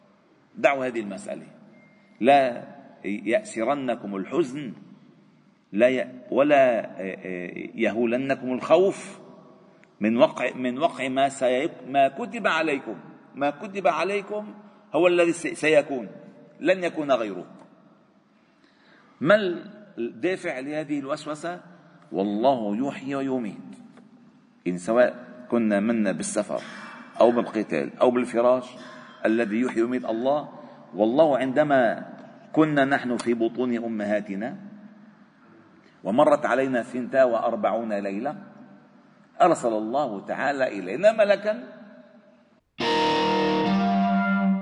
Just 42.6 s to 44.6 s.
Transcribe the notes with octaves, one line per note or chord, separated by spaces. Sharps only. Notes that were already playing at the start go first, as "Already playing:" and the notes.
D#4 F4 A#4
G3 F5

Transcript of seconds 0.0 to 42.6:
دعوا هذه المسألة. لا يأسرنكم الحزن لا ولا آه، آه، يهولنكم الخوف من وقع من وقع ما ما كتب عليكم. ما كتب عليكم هو الذي سيكون. لن يكون غيره. ما الدافع لهذه الوسوسة؟ والله يحيي ويميت. إن سواء كنا منا بالسفر أو بالقتال أو بالفراش الذي يحيي ويميت الله. والله عندما كنا نحن في بطون أمهاتنا ومرت علينا ثنتا وأربعون ليلة أرسل الله تعالى إلينا ملكا